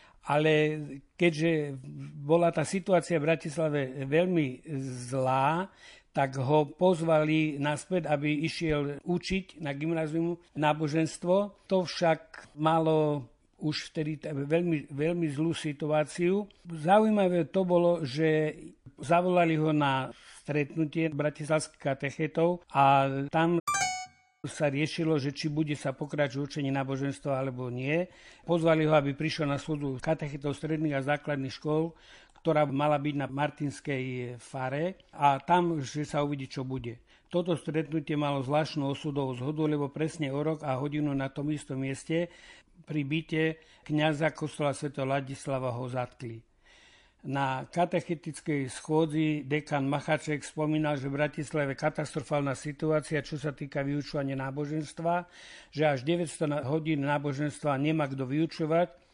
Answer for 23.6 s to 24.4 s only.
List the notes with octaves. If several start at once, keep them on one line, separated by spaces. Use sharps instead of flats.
D6
G5
F#5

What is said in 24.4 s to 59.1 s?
sa riešilo, že či bude sa pokračovať učenie náboženstva alebo nie. Pozvali ho, aby prišiel na súdu katechetov stredných a základných škôl, ktorá mala byť na Martinskej fare a tam, že sa uvidí, čo bude. Toto stretnutie malo zvláštnu osudovú zhodu, lebo presne o rok a hodinu na tom istom mieste pri byte kniaza kostola Sv. Ladislava ho zatkli. Na katechetickej schôdzi dekan Machaček spomínal, že v Bratislave katastrofálna situácia, čo sa týka vyučovania náboženstva, že až 900 hodín náboženstva nemá kto vyučovať.